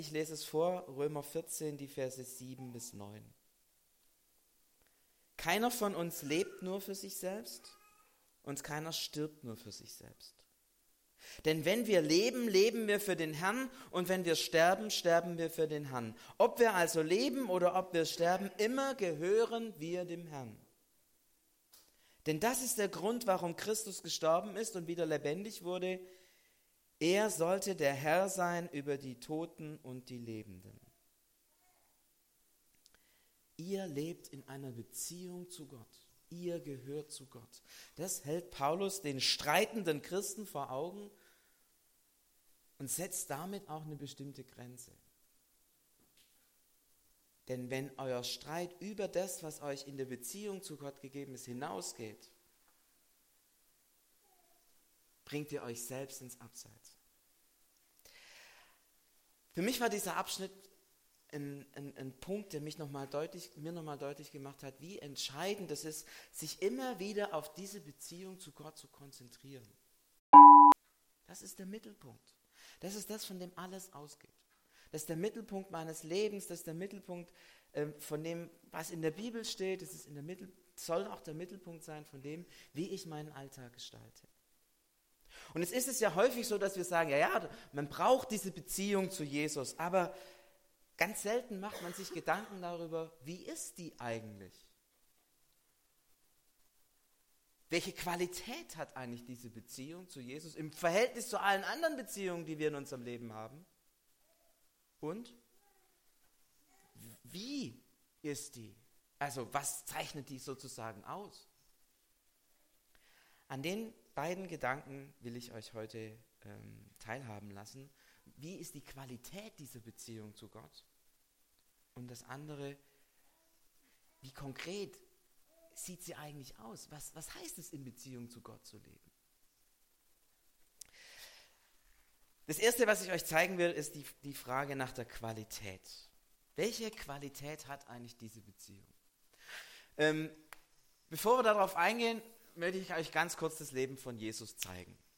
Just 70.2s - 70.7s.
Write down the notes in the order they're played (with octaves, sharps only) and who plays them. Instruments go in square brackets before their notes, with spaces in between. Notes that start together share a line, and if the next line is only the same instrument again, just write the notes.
[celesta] D4 G#5 B5